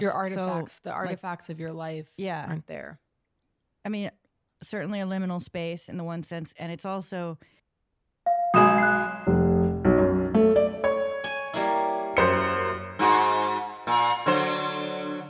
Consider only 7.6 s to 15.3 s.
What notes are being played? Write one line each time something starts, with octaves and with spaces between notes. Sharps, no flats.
F5
B1 G#3 D#6 E7
F#6 C7
F1
B1
F#2
A3
D5
C#5
G#5
G3 A#3 E4
F#2 C5 C#7
G#2 F#4
A#2
D3 F#3 C5